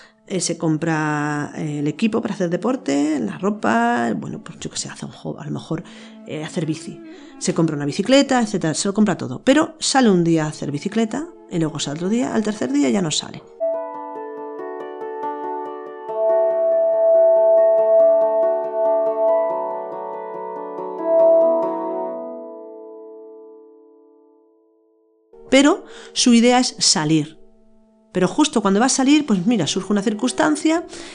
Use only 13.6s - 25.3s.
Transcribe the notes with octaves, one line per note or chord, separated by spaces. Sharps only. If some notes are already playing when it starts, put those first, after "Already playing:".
Already playing: D4 E5
B4
D4
A4
D4
F#4
D5
A4
D4
F#4
D5
D5
A3
F#4
A3
D5
A3
F#4
A3
F#4
A3
D4
A3
F#4
A3
D4
A3
B4
F#3
D4
F#3
B4
F#3
D4
F#3
E4
F#3
B3
F#3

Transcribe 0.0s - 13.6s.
eh, se compra eh, el equipo para hacer deporte, la ropa, bueno, pues yo que sé, hace un a lo mejor eh, hacer bici. Se compra una bicicleta, etcétera, se lo compra todo. Pero sale un día a hacer bicicleta y luego sale otro día, al tercer día ya no sale.